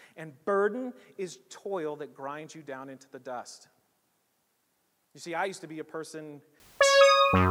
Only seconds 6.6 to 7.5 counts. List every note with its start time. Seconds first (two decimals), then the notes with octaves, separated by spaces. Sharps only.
6.81 C#5
7.01 D#6
7.33 F#2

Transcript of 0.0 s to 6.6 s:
And burden is toil that grinds you down into the dust. You see, I used to be a person